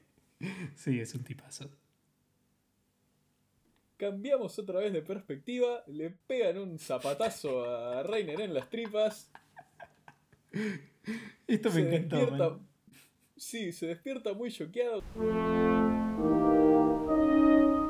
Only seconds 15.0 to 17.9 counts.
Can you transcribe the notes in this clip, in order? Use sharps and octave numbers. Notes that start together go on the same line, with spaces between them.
F2 A3
E3 A#3 D#4 G4
C#4 D#4 D#5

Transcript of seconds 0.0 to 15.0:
sí, es un tipazo. Cambiamos otra vez de perspectiva, le pegan un zapatazo a Reiner en las tripas. Esto me encantó. Sí, se despierta muy choqueado.